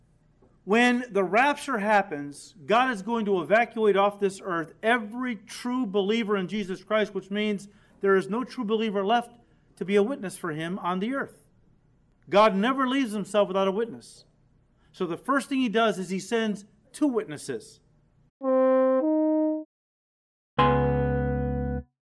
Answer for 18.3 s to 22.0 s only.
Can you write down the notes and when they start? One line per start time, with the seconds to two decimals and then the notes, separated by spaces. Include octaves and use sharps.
18.44 C4
19.02 D#4
20.58 C#2 B3 G#5 C6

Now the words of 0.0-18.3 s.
when the rapture happens, God is going to evacuate off this earth every true believer in Jesus Christ, which means there is no true believer left to be a witness for him on the earth. God never leaves himself without a witness. So the first thing he does is he sends two witnesses